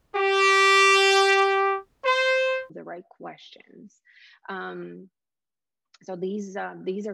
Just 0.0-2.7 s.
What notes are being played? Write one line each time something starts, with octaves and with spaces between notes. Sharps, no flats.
G4
C5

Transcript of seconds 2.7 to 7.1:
the right questions. Um, so these uh, these are